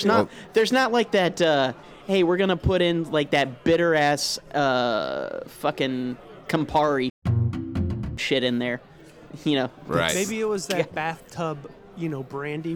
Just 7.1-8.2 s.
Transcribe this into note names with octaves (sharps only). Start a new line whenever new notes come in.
F#2 A#2
C4 E4
F2 G#3
C#2 A#2
D2 A#2